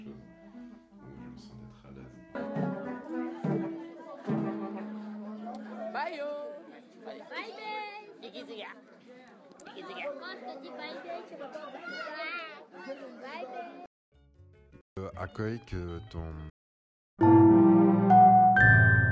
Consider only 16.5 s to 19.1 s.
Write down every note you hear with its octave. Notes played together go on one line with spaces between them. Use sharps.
G#2 B2 A#3 E4 A5
A#2 F3 G3
F#5
A1 F#2 C3 G6 A6